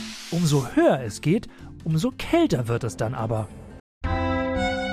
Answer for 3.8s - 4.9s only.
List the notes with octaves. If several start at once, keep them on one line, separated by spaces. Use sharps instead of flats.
F2 C4 E4
G3 F#5